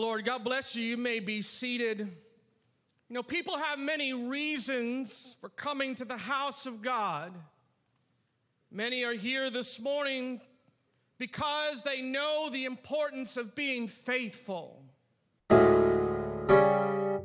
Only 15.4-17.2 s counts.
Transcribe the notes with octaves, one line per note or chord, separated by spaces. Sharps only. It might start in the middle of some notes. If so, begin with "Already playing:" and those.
D2 A2 G#3
C#3 G3 C#4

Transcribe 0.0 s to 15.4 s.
Lord. God bless you. You may be seated. You know, people have many reasons for coming to the house of God. Many are here this morning because they know the importance of being faithful.